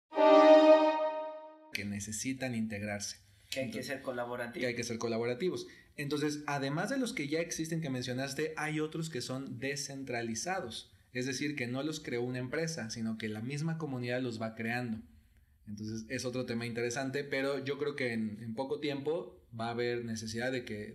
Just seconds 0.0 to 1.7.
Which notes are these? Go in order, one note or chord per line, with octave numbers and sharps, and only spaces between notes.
D4 D#4 G4 D#5